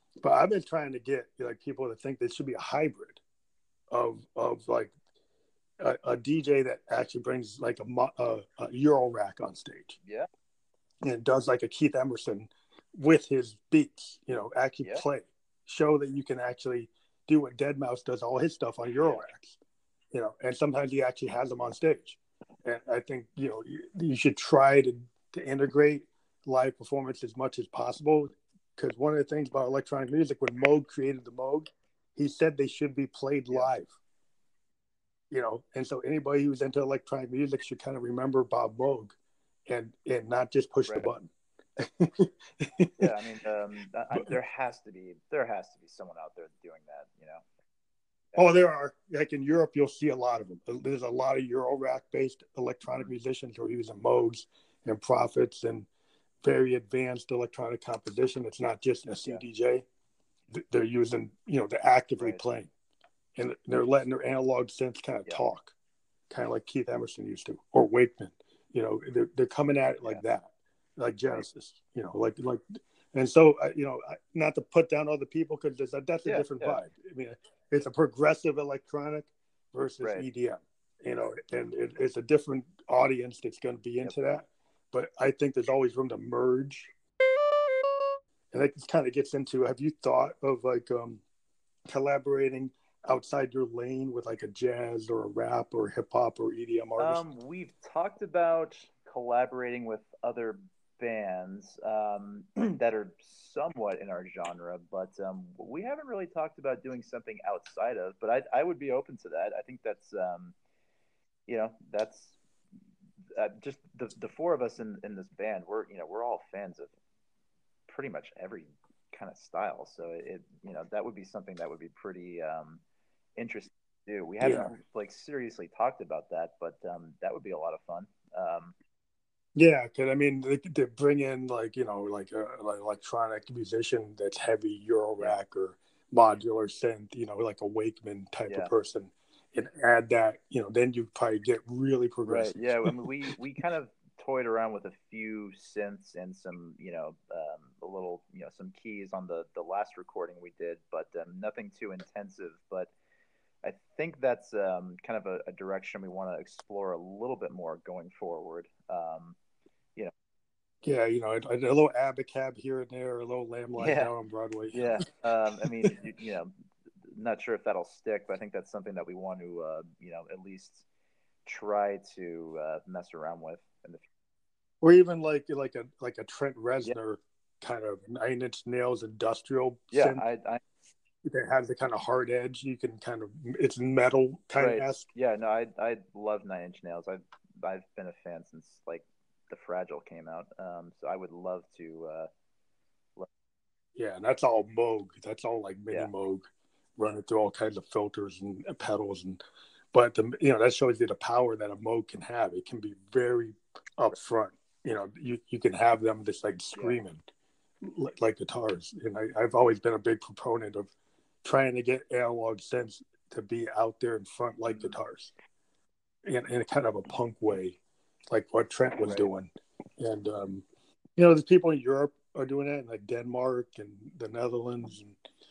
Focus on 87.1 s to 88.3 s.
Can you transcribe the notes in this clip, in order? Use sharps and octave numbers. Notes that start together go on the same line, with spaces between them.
C5
D5
D5
C5
C#5
C#5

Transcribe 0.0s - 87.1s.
but I've been trying to get like people to think there should be a hybrid of of like a, a DJ that actually brings like a, a, a Eurorack on stage. Yeah. And does like a Keith Emerson with his beats, you know, actually yeah. play, show that you can actually do what Deadmau5 does all his stuff on Euroracks, you know, and sometimes he actually has them on stage. And I think, you know, you, you should try to, to integrate live performance as much as possible because one of the things about electronic music, when Moog created the Moog, he said they should be played yeah. live. You know, and so anybody who's into electronic music should kind of remember Bob Moog, and and not just push right. the button. yeah, I mean, um, I, there has to be there has to be someone out there doing that. You know. Oh, there are. Like in Europe, you'll see a lot of them. There's a lot of Eurorack based electronic mm-hmm. musicians who are using Moogs and Prophets and very advanced electronic composition. It's not just a CDJ. Yeah. They're using, you know, they're actively right. playing, and they're letting their analog synths kind of yeah. talk, kind of like Keith Emerson used to, or Wakeman. You know, they're they're coming at it like yeah. that, like Genesis. You know, like like, and so you know, not to put down other people because that's a different vibe. I mean, it's a progressive electronic versus right. EDM. You know, and it, it's a different audience that's going to be into that but I think there's always room to merge.